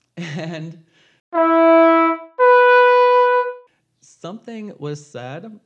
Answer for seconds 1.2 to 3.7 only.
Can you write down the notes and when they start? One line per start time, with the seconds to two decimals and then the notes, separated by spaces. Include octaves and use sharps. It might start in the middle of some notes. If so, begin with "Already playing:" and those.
1.34 E4
2.39 B4